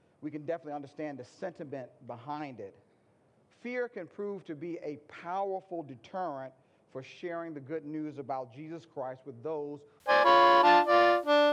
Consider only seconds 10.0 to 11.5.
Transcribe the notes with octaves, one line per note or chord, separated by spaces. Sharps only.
C5 D5 G#5
F4 C#5 B5
D4 F4 A5
F4 D5
D4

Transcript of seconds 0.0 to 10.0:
we can definitely understand the sentiment behind it. Fear can prove to be a powerful deterrent for sharing the good news about Jesus Christ with those